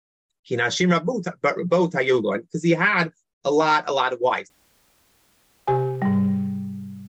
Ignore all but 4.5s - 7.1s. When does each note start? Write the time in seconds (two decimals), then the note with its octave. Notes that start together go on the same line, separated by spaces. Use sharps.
5.68 C3 G4 G#5
6.02 G#2 G3